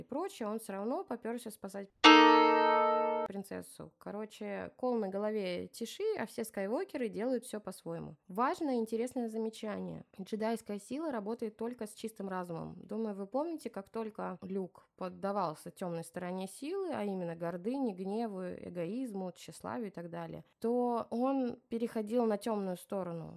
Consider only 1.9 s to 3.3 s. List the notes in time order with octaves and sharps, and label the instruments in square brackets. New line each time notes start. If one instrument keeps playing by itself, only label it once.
[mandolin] A#3 D#4 A4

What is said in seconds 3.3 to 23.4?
принцессу. Короче, кол на голове тиши, а все скайвокеры делают все по-своему. Важное и интересное замечание. Джедайская сила работает только с чистым разумом. Думаю, вы помните, как только Люк поддавался темной стороне силы, а именно гордыне, гневу, эгоизму, тщеславию и так далее, то он переходил на темную сторону,